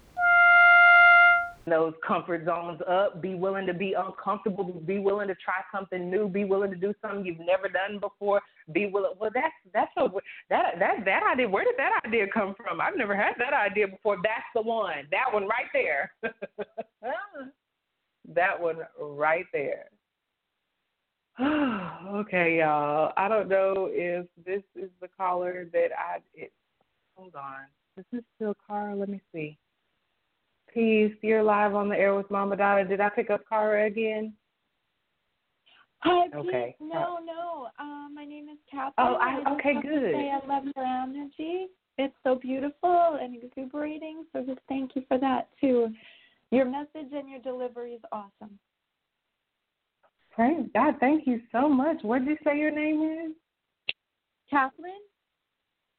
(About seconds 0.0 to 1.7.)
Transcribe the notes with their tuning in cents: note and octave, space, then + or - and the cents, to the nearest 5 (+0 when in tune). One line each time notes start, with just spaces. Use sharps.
F5 +0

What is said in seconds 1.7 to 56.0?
those comfort zones up. Be willing to be uncomfortable. Be willing to try something new. Be willing to do something you've never done before. Be willing. Well, that's that's a, that that that idea. Where did that idea come from? I've never had that idea before. That's the one. That one right there. that one right there. okay, y'all. I don't know if this is the caller that I. It, hold on. Is still Cara? Let me see. Peace. You're live on the air with Mama Donna. Did I pick up Cara again? Hi, okay. No, no. Um, my name is Catherine. Oh, I, I okay, good. Say I love your energy. It's so beautiful and exuberating. So just thank you for that too. Your message and your delivery is awesome. Praise God. Thank you so much. What did you say your name is? Catherine.